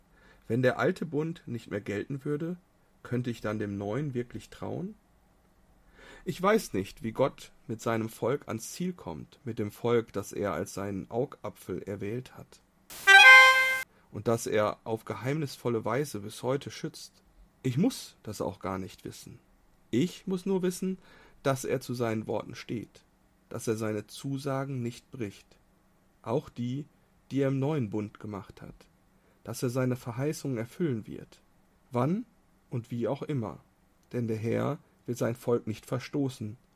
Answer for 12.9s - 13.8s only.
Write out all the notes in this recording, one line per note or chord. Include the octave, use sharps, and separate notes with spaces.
G4
G5
G#5
C5